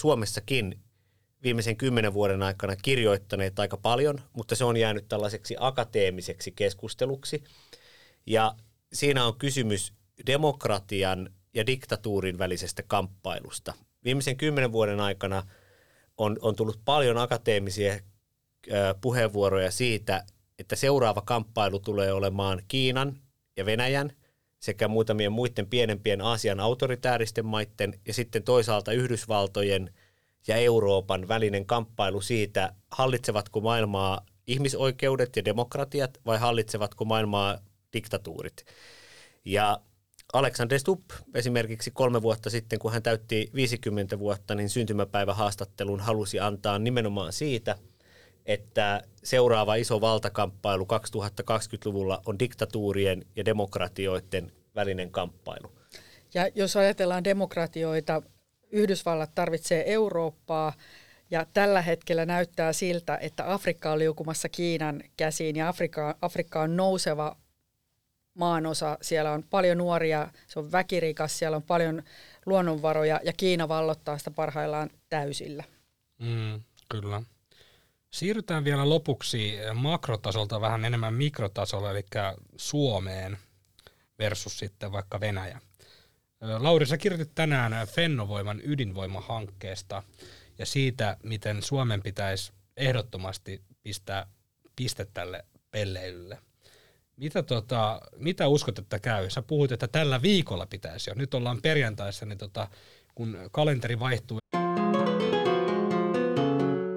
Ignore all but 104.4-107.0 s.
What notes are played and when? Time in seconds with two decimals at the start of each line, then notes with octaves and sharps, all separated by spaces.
104.54 F3 F4
104.77 G#3
104.94 C#5
104.99 F3
105.06 B4
105.20 B3 A4
105.33 G#4
105.45 F3 F#4
105.68 G#3
105.91 F3
106.14 B3
106.36 C#3 A4
106.59 F#3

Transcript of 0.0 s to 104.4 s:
Suomessakin viimeisen kymmenen vuoden aikana kirjoittaneet aika paljon, mutta se on jäänyt tällaiseksi akateemiseksi keskusteluksi. Ja siinä on kysymys demokratian ja diktatuurin välisestä kamppailusta. Viimeisen kymmenen vuoden aikana on, on tullut paljon akateemisia puheenvuoroja siitä, että seuraava kamppailu tulee olemaan Kiinan ja Venäjän sekä muutamien muiden pienempien Aasian autoritääristen maiden ja sitten toisaalta Yhdysvaltojen ja Euroopan välinen kamppailu siitä, hallitsevatko maailmaa ihmisoikeudet ja demokratiat vai hallitsevatko maailmaa diktatuurit. Ja Alexander Stubb esimerkiksi kolme vuotta sitten, kun hän täytti 50 vuotta, niin syntymäpäivähaastattelun halusi antaa nimenomaan siitä– että seuraava iso valtakamppailu 2020-luvulla on diktatuurien ja demokratioiden välinen kamppailu. Ja jos ajatellaan demokratioita, Yhdysvallat tarvitsee Eurooppaa ja tällä hetkellä näyttää siltä, että Afrikka on liukumassa Kiinan käsiin ja Afrikka, Afrikka on nouseva maanosa. Siellä on paljon nuoria, se on väkirikas, siellä on paljon luonnonvaroja ja Kiina vallottaa sitä parhaillaan täysillä. Mm, kyllä. Siirrytään vielä lopuksi makrotasolta vähän enemmän mikrotasolle, eli Suomeen versus sitten vaikka Venäjä. Lauri, sä kirjoitit tänään Fennovoiman ydinvoimahankkeesta ja siitä, miten Suomen pitäisi ehdottomasti pistää piste tälle pelleilylle. Mitä, tota, mitä uskot, että käy? Sä puhuit, että tällä viikolla pitäisi jo. Nyt ollaan perjantaissa, niin tota, kun kalenteri vaihtuu